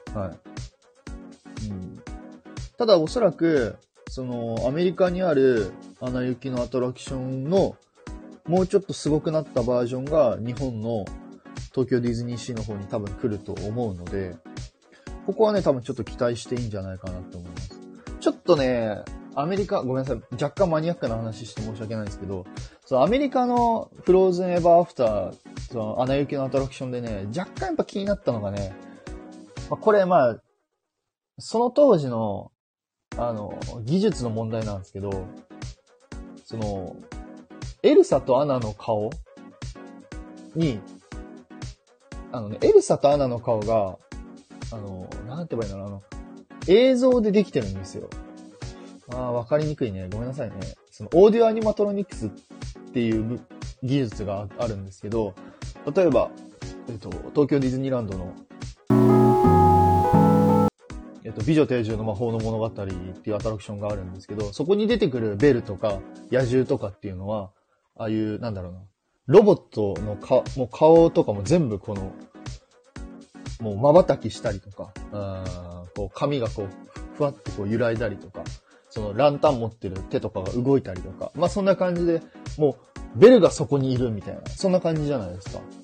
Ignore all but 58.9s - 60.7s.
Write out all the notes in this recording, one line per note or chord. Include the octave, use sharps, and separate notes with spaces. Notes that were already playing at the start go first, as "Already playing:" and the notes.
Already playing: B2 A3 C#4 E4 F#4
G#4
F#2 E3 B3 G#4
B4
G#2 E3 G#3 C#4 A4
A4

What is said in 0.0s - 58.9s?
はい。ただ、おそらく、その、アメリカにあるアナ雪のアトラクションの、もうちょっとすごくなったバージョンが、日本の東京ディズニーシーの方に多分来ると思うので、ここはね、多分ちょっと期待していいんじゃないかなと思います。ちょっとね、アメリカ、ごめんなさい、若干マニアックな話して申し訳ないんですけど、そのアメリカのフローズンエバーアフター、そのアナ雪のアトラクションでね、若干やっぱ気になったのがね、まあ、これまあ、その当時の、あの、技術の問題なんですけど、その、エルサとアナの顔に、あのね、エルサとアナの顔が、あの、なんて言えばいいんだろう、あの、映像でできてるんですよ。ああ、わかりにくいね。ごめんなさいね。その、オーディオアニマトロニクスっていう技術があるんですけど、例えば、えっと、東京ディズニーランドの、